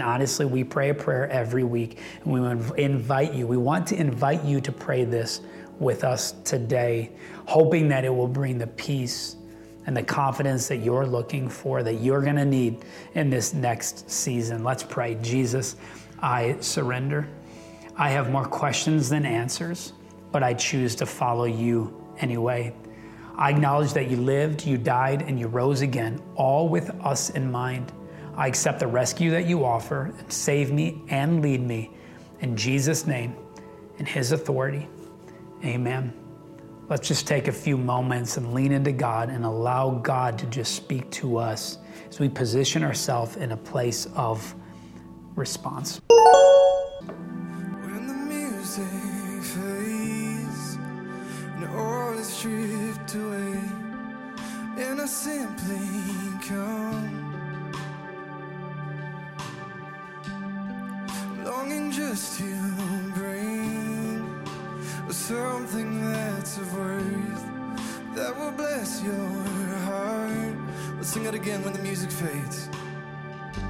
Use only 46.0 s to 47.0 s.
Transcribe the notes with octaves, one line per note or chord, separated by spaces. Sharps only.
A#4
A5
F#5
C#5